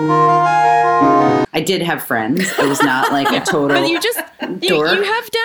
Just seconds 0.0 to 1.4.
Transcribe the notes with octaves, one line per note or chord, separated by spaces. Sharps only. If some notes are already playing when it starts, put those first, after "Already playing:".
Already playing: D#3 A#4
F4
F5
G#5
A#4
F4
C#3 D#4
B3
B2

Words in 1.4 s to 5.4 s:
I did have friends. I was not like a total. but you just you, you have